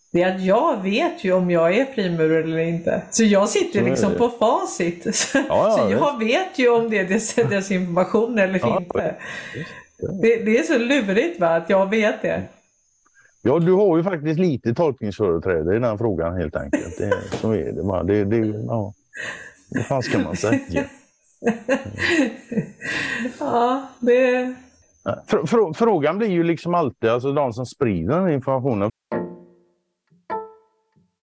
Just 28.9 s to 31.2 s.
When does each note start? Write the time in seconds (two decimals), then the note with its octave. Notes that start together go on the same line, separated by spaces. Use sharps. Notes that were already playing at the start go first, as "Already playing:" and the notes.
29.12 B1 F2 A#2
30.30 E4 A4